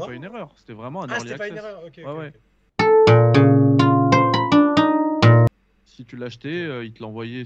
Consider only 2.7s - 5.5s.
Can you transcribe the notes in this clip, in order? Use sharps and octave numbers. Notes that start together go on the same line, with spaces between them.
A4
A#2
C#3
F4
C5
B5
D4
D#4
A#2